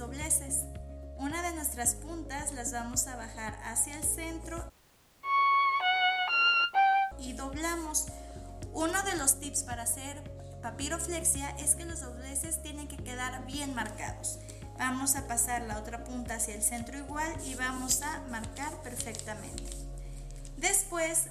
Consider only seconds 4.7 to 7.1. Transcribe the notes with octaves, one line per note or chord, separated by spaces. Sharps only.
C#6
F#5
F6
G5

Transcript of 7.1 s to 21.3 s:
y doblamos. Uno de los tips para hacer papiroflexia es que los dobleces tienen que quedar bien marcados. Vamos a pasar la otra punta hacia el centro igual y vamos a marcar perfectamente. Después